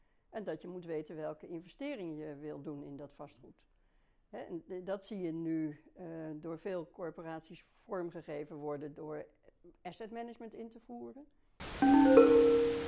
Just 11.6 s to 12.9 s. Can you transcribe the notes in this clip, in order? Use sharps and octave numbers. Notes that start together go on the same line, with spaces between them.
C#4
D#4
C5
A#4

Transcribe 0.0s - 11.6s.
En dat je moet weten welke investeringen je wil doen in dat vastgoed. Hè, en dat zie je nu uh, door veel corporaties vormgegeven worden door asset management in te voeren.